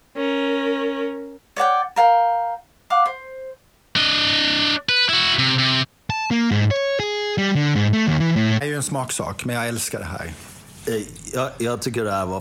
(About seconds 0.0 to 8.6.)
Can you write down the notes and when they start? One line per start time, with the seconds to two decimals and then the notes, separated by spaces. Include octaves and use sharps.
0.16 C#4 A#4
1.56 C#5 D5 F#5 G5
1.96 A#4 F5 G5
2.90 F5 F#5 D6
3.06 C5
3.97 D4 D#5
4.89 B4
5.09 E4 F#4
5.39 C3
5.59 C3
6.10 A5
6.31 A#3
6.51 G#2
6.71 C#5
7.00 G#4
7.38 G3
7.55 D3
7.75 G#2
7.93 A3
8.07 D#2
8.20 E3
8.36 A2